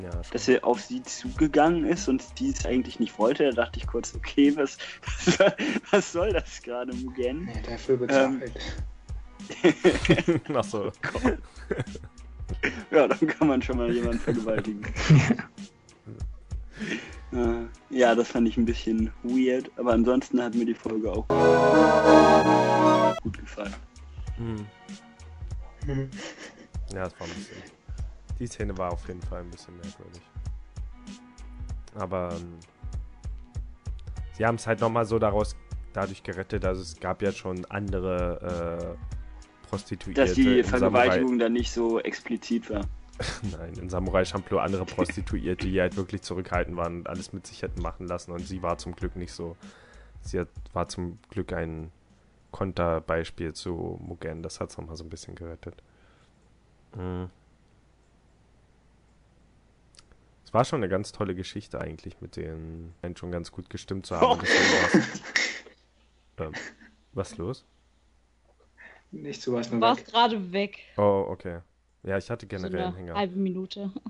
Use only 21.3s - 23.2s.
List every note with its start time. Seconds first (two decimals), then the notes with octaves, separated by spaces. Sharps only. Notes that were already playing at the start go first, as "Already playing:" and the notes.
Already playing: E2 C#3 E3 G#3
21.38 B4
21.72 D#2 D#3 A3 D#4
22.07 G#5
22.42 B2 F#3 A3 D#4
22.85 D#6
22.93 C#6
23.02 E5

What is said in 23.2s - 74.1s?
gut gefallen. Hm. Ja, das war ein bisschen. Die Szene war auf jeden Fall ein bisschen merkwürdig. Aber ähm, sie haben es halt nochmal so daraus dadurch gerettet, dass es gab ja schon andere äh, Prostituierte. Dass die Vergewaltigung dann nicht so explizit war. Samurai, nein, in Samurai Champloo andere Prostituierte, die halt wirklich zurückhaltend waren und alles mit sich hätten machen lassen und sie war zum Glück nicht so. Sie hat, war zum Glück ein Konterbeispiel zu Mugen, das hat es nochmal so ein bisschen gerettet. Mhm. Es war schon eine ganz tolle Geschichte eigentlich, mit den einen schon ganz gut gestimmt zu haben. Oh. War's- ähm, was ist los? Nicht so was Du nur warst weg. gerade weg. Oh, okay. Ja, ich hatte So generell einen eine Hänger. halbe Minute.